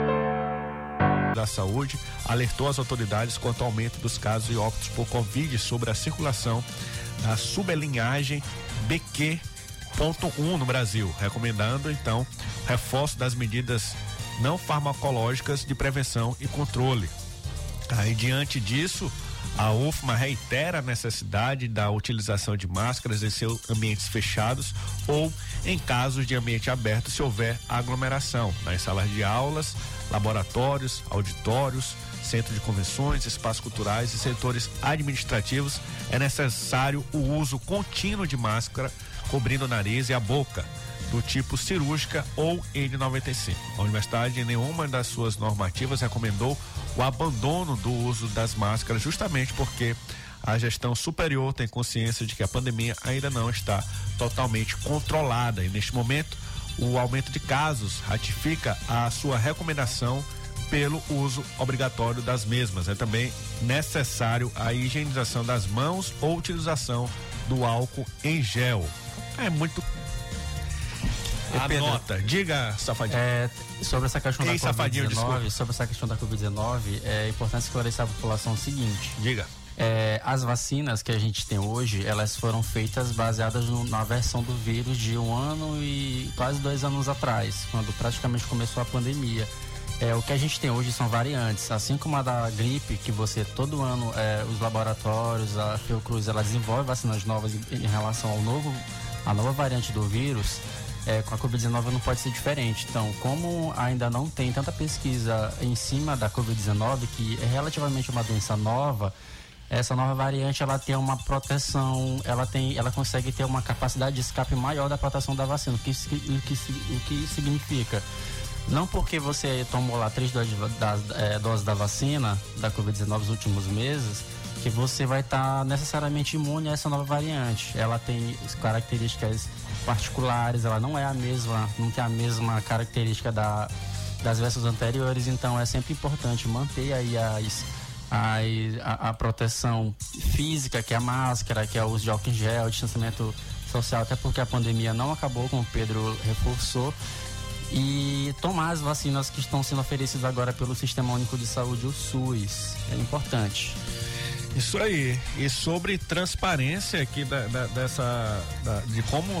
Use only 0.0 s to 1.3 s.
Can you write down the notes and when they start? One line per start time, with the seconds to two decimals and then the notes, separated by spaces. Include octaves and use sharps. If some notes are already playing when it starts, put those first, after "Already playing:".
Already playing: D2 D3 A3 A4
0.08 C5
1.00 G1 G2 D3